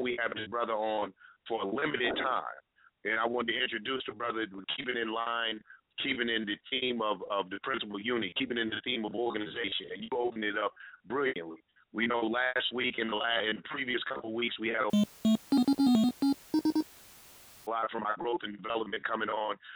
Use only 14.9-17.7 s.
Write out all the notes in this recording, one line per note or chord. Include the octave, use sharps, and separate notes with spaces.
G#3
A3
C#4
B3
C#4
C#4
B3
A3
B3
C#4
D#4
D#4
D#4